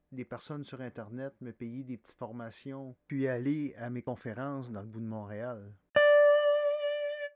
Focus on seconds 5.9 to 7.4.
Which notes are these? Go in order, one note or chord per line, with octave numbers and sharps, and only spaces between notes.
D5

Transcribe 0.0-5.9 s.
des personnes sur Internet, me payer des petites formations, puis aller à mes conférences dans le bout de Montréal